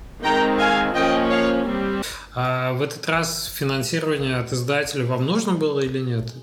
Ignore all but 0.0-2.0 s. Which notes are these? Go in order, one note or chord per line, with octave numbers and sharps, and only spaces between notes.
D#3 G#3 C4 G5 A#5
F5 G#5
F3 A#3 C#4 D#5 G5
C#5 F5
G3 C4